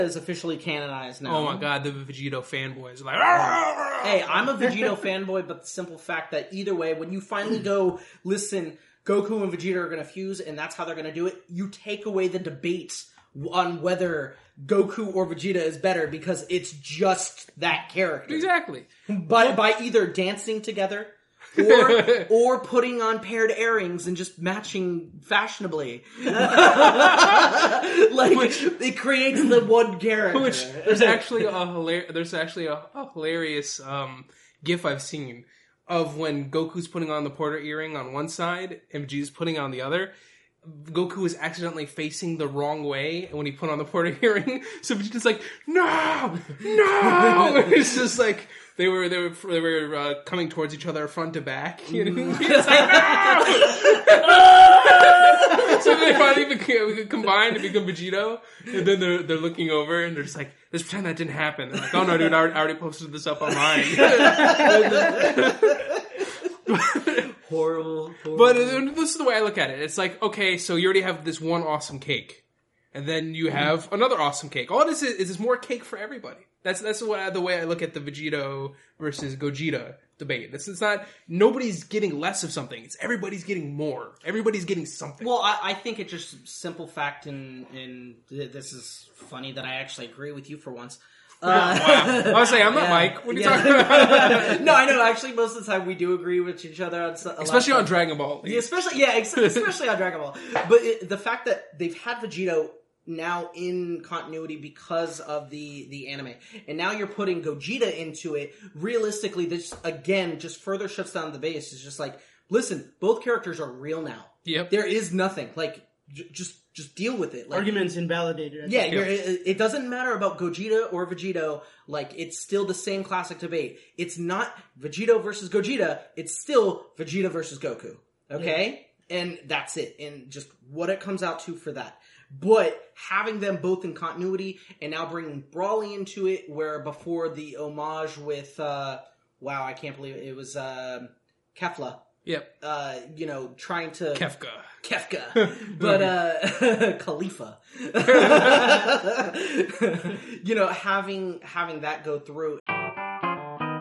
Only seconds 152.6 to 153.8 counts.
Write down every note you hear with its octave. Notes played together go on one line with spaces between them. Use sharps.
D2 A2 E3 F#3 G4
G3 D4
F3 C#4 F4 G#4 C5
D3
D#3 B3 A#4 D#5